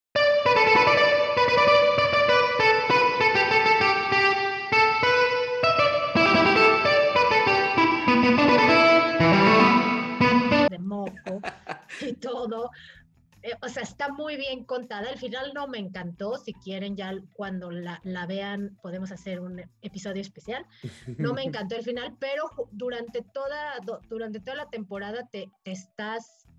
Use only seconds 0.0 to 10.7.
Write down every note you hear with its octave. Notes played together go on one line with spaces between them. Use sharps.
D5
B4
A4
A4
B4
D5
D5
B4
B4
D5
D5
D5
D5
B4
A4
B4
A4
G4
A4
A4
G4
G4
A4
B4
E5
D5
E4
G4
E4
G4
A4
D5
B4
A4
G4
E4
B3
B3
D4
B4
A4
E4
E3
G3
A3
B3
B3
D4